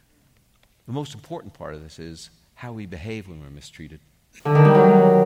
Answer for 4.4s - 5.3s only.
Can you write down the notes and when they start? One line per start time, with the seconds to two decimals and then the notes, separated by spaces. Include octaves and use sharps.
4.45 D3
4.55 D#3
4.65 G3
4.75 F#3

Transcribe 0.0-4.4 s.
The most important part of this is how we behave when we're mistreated.